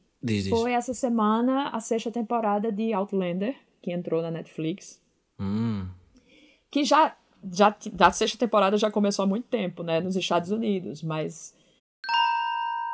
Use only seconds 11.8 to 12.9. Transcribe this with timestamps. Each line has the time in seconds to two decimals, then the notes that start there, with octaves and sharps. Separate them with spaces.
12.04 G6
12.09 A#5
12.14 B5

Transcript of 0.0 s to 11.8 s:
diz. foi essa semana a sexta temporada de Outlander, que entrou na Netflix. Hum. Que já, já a sexta temporada já começou há muito tempo, né, nos Estados Unidos, mas